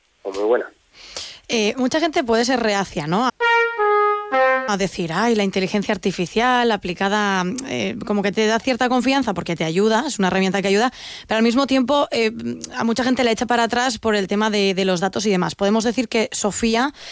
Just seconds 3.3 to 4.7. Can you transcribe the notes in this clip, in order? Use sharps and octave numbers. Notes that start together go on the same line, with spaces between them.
A#4
G#4
C4